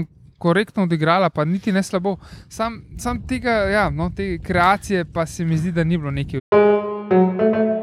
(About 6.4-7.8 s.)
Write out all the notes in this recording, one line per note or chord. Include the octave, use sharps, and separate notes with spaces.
G#3
F#3
A3
A3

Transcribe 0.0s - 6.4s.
korektno odigrala, pa niti ne slabo. Sam, sam tega, ja, no, te kreacije pa se mi zdi, da ni bilo nekaj